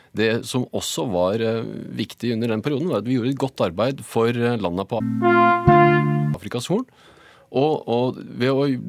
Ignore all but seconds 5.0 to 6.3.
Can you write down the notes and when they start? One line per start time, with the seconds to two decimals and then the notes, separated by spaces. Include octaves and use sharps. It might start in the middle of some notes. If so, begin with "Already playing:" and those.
Already playing: A#2 A3 C4
5.22 F4
5.66 D3 A3 D4 F4